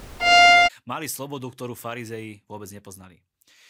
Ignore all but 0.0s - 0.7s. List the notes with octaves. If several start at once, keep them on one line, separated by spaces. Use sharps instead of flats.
F5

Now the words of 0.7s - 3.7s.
mali slobodu, ktorú farizei vôbec nepoznali.